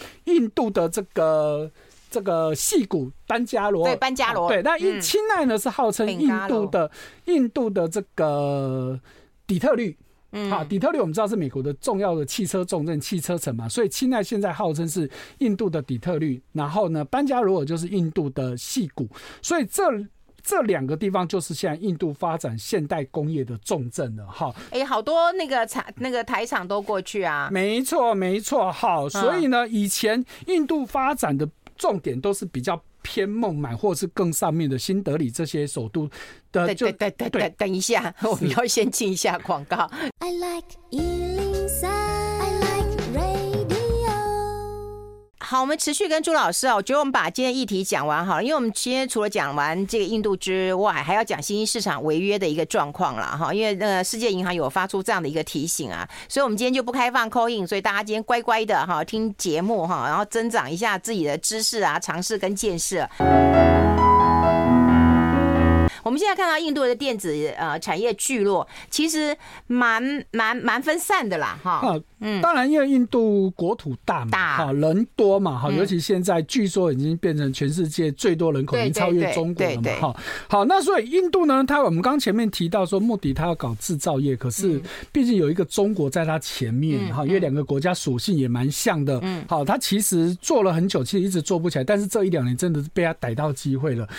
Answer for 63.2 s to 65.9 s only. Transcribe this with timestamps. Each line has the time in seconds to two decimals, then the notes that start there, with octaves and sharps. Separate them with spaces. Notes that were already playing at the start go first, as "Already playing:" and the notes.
Already playing: E2 C#3 F#3 C#4 F#5 G#5
63.31 C#4 E5
63.53 E2 E5
63.75 G#3 G#5
63.97 E2 B5
64.20 E2 G#5
64.43 E2 E5
64.65 B2
64.88 E2
65.10 E2
65.33 C#4
65.55 E2